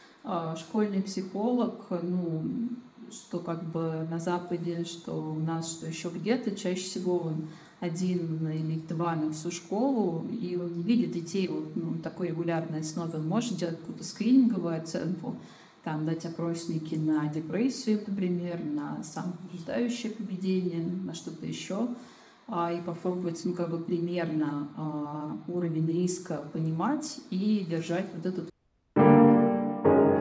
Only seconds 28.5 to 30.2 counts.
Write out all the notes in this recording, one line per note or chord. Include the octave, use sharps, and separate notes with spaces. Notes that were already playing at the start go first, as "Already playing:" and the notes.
D3 G3 A#3
F#2 D#3 G#3 C#4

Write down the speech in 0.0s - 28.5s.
А, школьный психолог, ну, что как бы на Западе, что у нас, что еще где-то, чаще всего он один или два на всю школу, и он не видит детей вот, ну, такой регулярной основе. Он может делать какую-то скрининговую оценку, там дать опросники на депрессию, например, на самоповреждающее поведение, на что-то еще. А, и попробовать ну, как бы примерно а, уровень риска понимать и держать вот этот